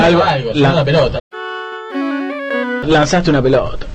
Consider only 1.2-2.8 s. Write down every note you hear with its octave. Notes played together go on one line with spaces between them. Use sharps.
F#4 A4
C#4 F#4
E4
D4
F#4
D5
C#5
B3 C#5
B4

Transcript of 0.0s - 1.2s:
algo- Algo, la- una pelota.